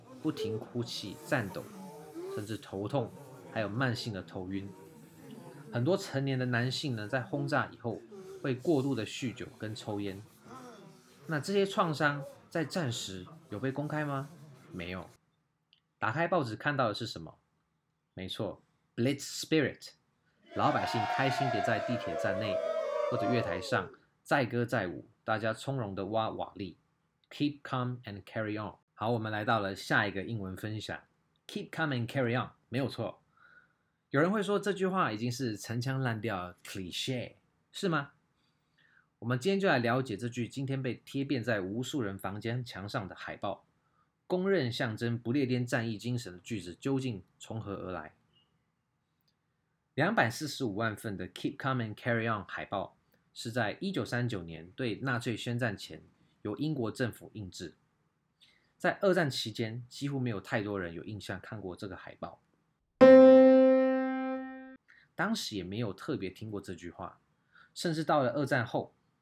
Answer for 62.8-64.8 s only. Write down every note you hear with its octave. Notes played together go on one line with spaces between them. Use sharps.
C4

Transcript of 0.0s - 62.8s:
不停哭泣、颤抖，甚至头痛，还有慢性的头晕。很多成年的男性呢，在轰炸以后。会过度的酗酒跟抽烟，那这些创伤在战时有被公开吗？没有。打开报纸看到的是什么？没错，Blitz Spirit，老百姓开心地在地铁站内或者月台上载歌载舞，大家从容地挖瓦砾，Keep calm and carry on。好，我们来到了下一个英文分享，Keep calm and carry on，没有错。有人会说这句话已经是陈腔滥调，cliche 是吗？我们今天就来了解这句今天被贴遍在无数人房间墙上的海报，公认象征不列颠战役精神的句子究竟从何而来？两百四十五万份的 “Keep Coming, Carry On” 海报 是在一九三九年对纳粹宣战前由英国政府印制。在二战期间，几乎没有太多人有印象看过这个海报，